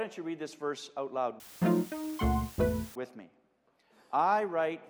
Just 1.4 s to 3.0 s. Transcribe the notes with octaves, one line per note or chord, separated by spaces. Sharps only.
F3 F#3 A3 D#4 F4
D#4
C#2 A#2 A3 F#5 C6
G#1 E2 B2 A3 B4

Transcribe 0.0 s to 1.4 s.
don't you read this verse out loud